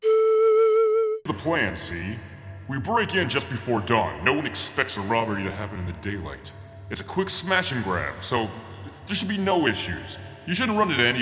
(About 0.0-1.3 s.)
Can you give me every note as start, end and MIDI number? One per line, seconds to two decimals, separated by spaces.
0.03 1.13 69